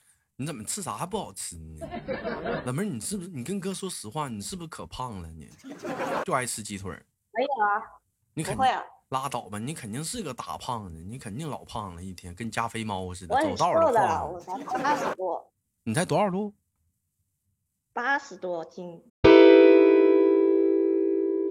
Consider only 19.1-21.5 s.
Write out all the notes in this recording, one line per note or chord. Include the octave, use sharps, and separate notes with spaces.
D#4 E4 G4 A4 B4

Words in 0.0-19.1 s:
你怎么吃啥不好吃呢？老妹儿，你是不是你跟哥说实话？你是不是可胖了呢？就爱吃鸡腿儿？没有啊，你不会啊。拉倒吧，你肯定是个大胖子，你肯定老胖了，一天跟加菲猫似的，走道都胖。我才八十多。你才多少度？八十多斤。